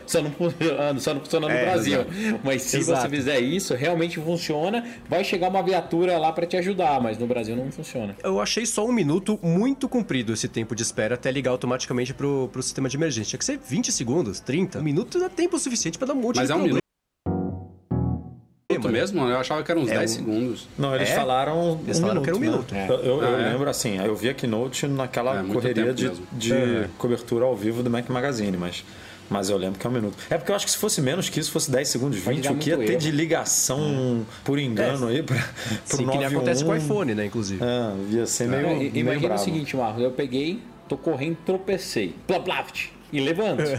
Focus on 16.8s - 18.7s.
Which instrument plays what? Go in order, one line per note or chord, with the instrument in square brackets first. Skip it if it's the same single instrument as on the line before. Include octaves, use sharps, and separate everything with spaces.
[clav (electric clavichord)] F#2 E3 A#3
E2 B2 F#3 C#4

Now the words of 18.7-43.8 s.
minuto né? mesmo? Eu achava que eram uns É 10 um- segundos. Não, eles É? falaram Eles um falaram que era um minuto. minuto. né? Eu, eu- Ah, é? lembro assim, eu vi a Keynote naquela É, correria de, mesmo. de É. cobertura ao vivo do Mac Magazine, mas, mas eu lembro que é um minuto. É porque eu acho que se fosse menos que isso, fosse 10 segundos, Pode 20, dar o que ia ter erro. de ligação por engano aí pra, pro Sim, que nem 91. acontece com o iPhone, né, inclusive. É, ia ser meio, i- meio Imagina o bravo. seguinte, Marcos, eu peguei, tô correndo, tropecei, plaplaft, e levanto.